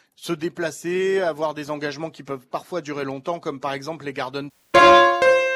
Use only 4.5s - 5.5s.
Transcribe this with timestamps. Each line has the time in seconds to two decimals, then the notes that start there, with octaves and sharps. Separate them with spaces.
4.75 F4 C#5
5.22 C5